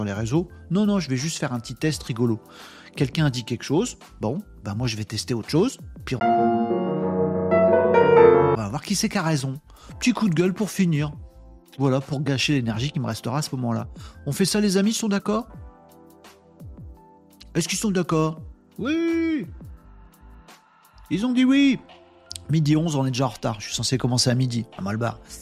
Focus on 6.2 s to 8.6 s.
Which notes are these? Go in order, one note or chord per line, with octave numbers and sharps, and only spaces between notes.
A#2 F5
A#2
A#2
F#3
D#3
F#2
D#3
F#2
F#3 E5
F#3 B4
F#3
A#4
D3
F2 A4
C#3